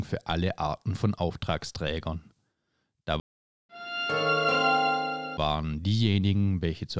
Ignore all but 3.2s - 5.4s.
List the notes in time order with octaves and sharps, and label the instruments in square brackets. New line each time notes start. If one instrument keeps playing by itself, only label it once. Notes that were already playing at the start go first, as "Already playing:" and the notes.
[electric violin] F5 F6
[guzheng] D#3 A4 C#5
C4 C6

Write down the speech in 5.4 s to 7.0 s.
waren diejenigen, welche zu